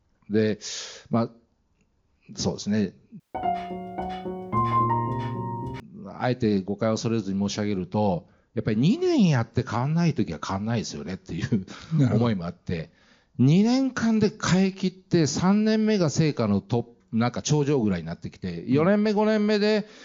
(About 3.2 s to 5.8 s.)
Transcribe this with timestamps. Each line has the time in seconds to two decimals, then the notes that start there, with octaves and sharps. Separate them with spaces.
3.35 F#5
3.43 F#3 F5
3.70 F#3
3.98 F#3 F#5
4.25 F#3
4.53 A#2 C6
4.71 C6
4.80 A#2
4.89 A#5
5.07 C3
5.35 F#3
5.62 C3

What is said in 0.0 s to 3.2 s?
で、まあ、そうですね。